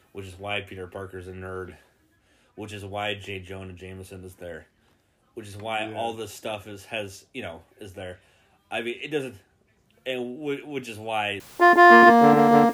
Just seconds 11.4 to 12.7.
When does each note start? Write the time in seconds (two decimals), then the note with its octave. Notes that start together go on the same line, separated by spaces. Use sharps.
11.60 F4
11.76 F4
11.91 A#3
12.06 A#3
12.22 D3
12.36 A#3
12.52 D3